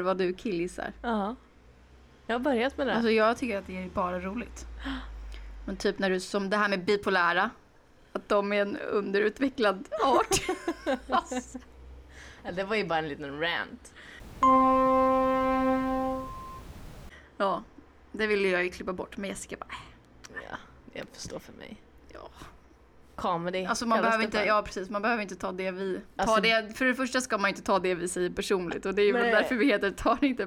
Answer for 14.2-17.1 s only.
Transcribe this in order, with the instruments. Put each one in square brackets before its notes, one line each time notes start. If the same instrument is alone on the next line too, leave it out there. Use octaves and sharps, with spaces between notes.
[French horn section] C4 [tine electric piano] C6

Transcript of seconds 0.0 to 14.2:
vad du killgissar. Ja. Jag har börjat med det. Alltså jag tycker att det är bara roligt. Men typ när du, som det här med bipolära. Att de är en underutvecklad art. Alltså. Ja, det var ju bara en liten rant.